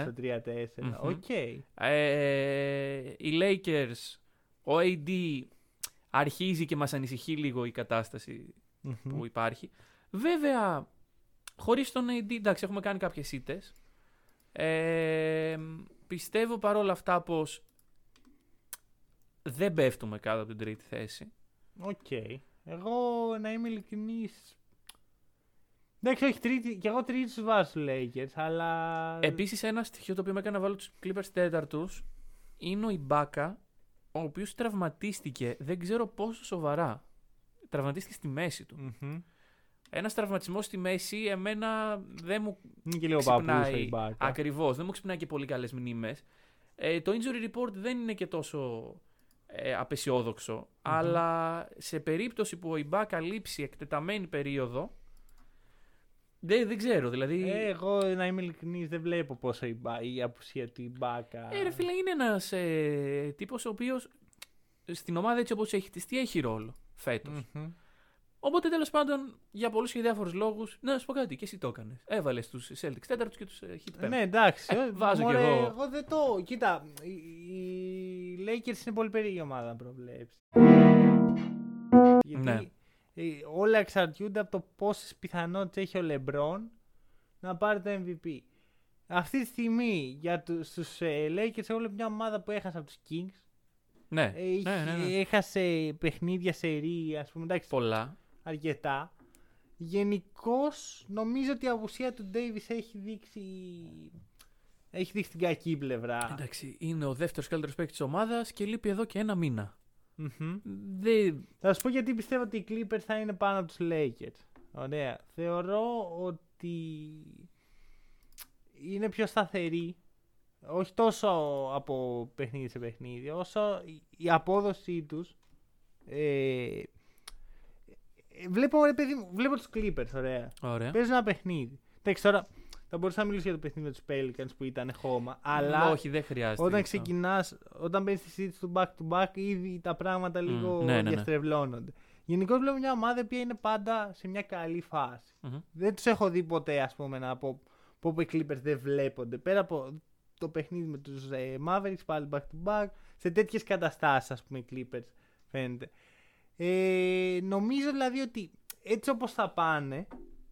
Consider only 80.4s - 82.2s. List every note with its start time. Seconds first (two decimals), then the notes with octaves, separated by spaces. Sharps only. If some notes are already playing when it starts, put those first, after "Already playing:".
80.56 D#3 G3 A#3 B3 E4
81.92 B3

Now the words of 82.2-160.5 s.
Γιατί Ναι. ε, όλα εξαρτιούνται από το πόσες πιθανότητες έχει ο LeBron να πάρει το MVP. Αυτή τη στιγμή για του στους, ε, Lakers, εγώ βλέπω μια ομάδα που έχασε από τους Kings. Ναι, Έχει- ναι, ναι, ναι. Έχασε παιχνίδια σε ρί, ας πούμε. Εντάξει, Πολλά. αρκετά. Γενικώς νομίζω ότι η απουσία του Davis έχει δείξει. Έχει δείξει την κακή πλευρά. Εντάξει, είναι ο δεύτερος καλύτερος παίκτης της ομάδας και λείπει εδώ και ένα μήνα. Μμμ. Δεν. Θα σου πω γιατί πιστεύω ότι οι Clippers θα είναι πάνω από τους Lakers. Ωραία. Θεωρώ ότι είναι πιο σταθεροί. Όχι τόσο από παιχνίδι σε παιχνίδι, όσο η- η απόδοσή τους. Ε, ε, βλέπω, ρε παιδί μου, βλέπω τους Clippers, ωραία. Ωραία. Παίζουν ένα παιχνίδι. Εντάξει, τώρα θα μπορούσα να μιλήσω για το παιχνίδι με τους Pelicans που ήταν χώμα, αλλά Όχι, δεν χρειάζεται. όταν αυτό. ξεκινάς, όταν μπαίνεις στη συζήτηση του back to back, ήδη τα πράγματα λίγο ναι, ναι, ναι. Διαστρεβλώνονται. Γενικώς βλέπω μια ομάδα που είναι πάντα σε μια καλή φάση. Μμμ. Δεν τους έχω δει ποτέ, ας πούμε, να πω πω οι Clippers δεν βλέπονται. Πέρα από το παιχνίδι με τους ε, Mavericks πάλι back to back, σε τέτοιες καταστάσεις, ας πούμε, οι Clippers φαίνεται. Ε, νομίζω δηλαδή ότι έτσι όπως θα πάνε,